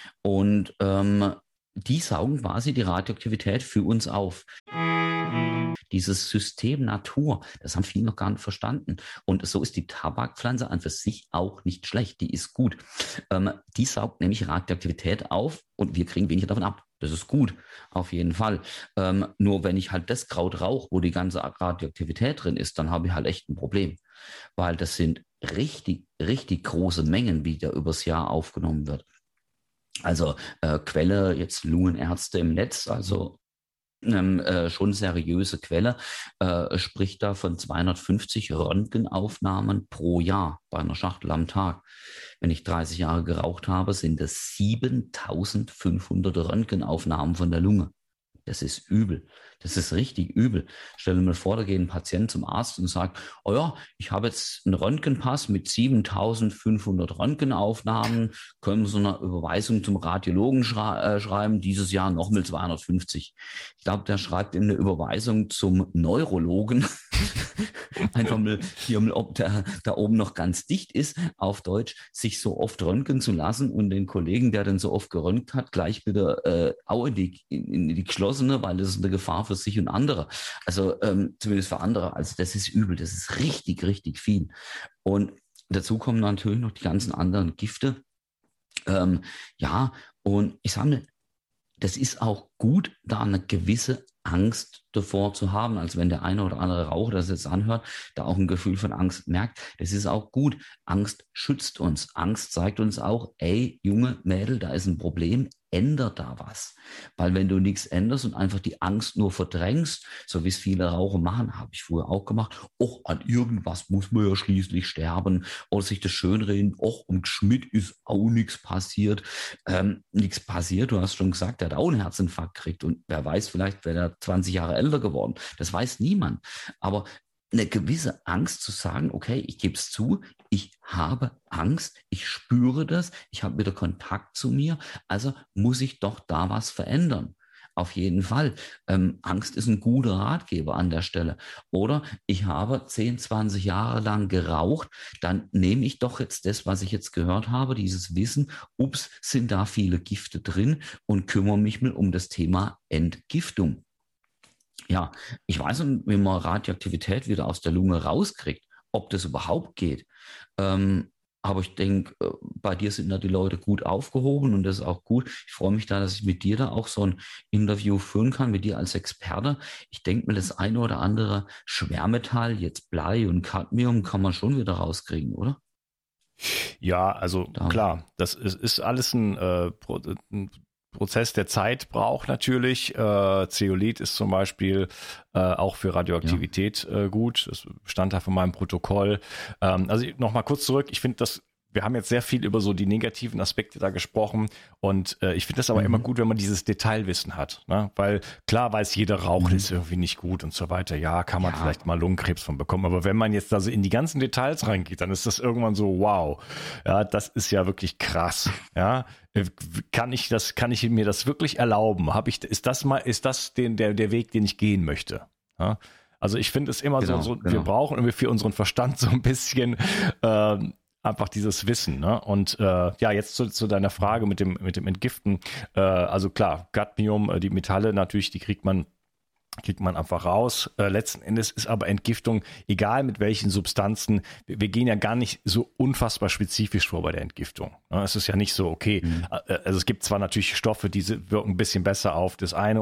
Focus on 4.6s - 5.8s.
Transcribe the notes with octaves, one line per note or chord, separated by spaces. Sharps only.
E3 G#4
A#2 E3